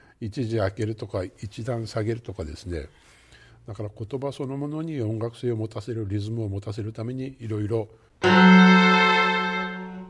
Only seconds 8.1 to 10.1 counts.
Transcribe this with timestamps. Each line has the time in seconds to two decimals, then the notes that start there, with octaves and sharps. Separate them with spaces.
8.24 F#3 A4 C5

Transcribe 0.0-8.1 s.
一時開けるとか一段下げるとかですね。だから言葉そのものに音楽性を持たせるリズムを持たせるためにいろいろ